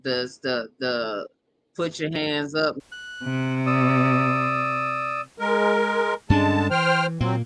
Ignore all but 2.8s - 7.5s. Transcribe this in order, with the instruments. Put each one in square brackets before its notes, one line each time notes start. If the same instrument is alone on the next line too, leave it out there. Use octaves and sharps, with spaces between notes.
[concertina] F#6
[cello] C3
[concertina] D5 D#6 E6
[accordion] G#3 A#4
[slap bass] G2 C#4 D4 [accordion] D3 G#3 A5
[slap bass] E3 [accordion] C5 G5 F6
[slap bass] A#2 A#3 [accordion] F#3 C4